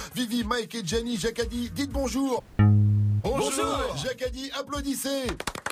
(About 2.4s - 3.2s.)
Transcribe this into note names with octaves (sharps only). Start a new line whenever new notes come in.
G#2